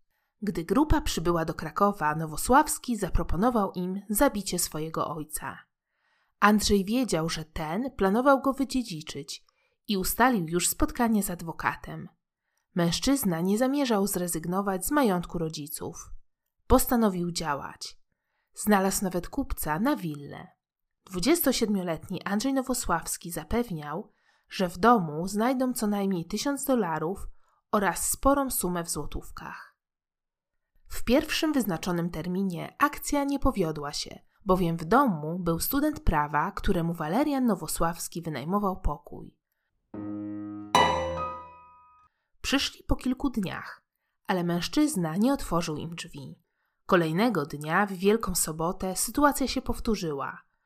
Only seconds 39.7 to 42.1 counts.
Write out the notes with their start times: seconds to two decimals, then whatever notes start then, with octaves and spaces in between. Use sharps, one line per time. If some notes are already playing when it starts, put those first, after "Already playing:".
39.94 G#2
40.75 E2 C5 D5 B5
41.17 D#6